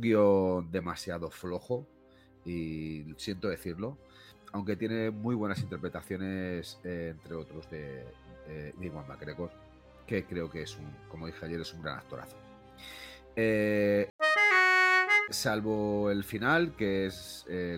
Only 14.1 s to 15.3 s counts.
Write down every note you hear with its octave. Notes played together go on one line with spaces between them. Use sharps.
D#5
G#4
F#4
G#4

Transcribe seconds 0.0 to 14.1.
guion demasiado flojo, y siento decirlo, aunque tiene muy buenas interpretaciones, eh, entre otros, de, de Iwan McGregor que creo que es un, como dije ayer, es un gran actorazo. Eh,